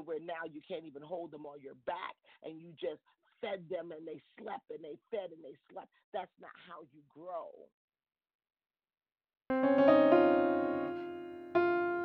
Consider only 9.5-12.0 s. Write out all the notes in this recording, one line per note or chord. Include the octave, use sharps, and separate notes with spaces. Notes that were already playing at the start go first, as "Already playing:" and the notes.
Already playing: C4
C#4
C#4
D#4
F4
F4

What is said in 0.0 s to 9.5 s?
where now you can't even hold them on your back, and you just fed them and they slept and they fed and they slept. That's not how you grow.